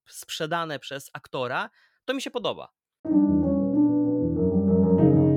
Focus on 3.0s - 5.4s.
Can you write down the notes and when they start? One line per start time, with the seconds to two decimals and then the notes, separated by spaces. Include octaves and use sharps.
3.05 D#4
3.11 G3 D4
3.27 E2
3.42 G3 C#4
3.58 B2
3.73 B2 D4
3.89 B2
4.04 B2
4.20 E2
4.36 F#2
4.52 G3
4.68 F#2
4.83 F#2
4.98 C#3 D#4
5.14 C#3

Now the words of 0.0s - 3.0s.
sprzedane przez aktora, to mi się podoba.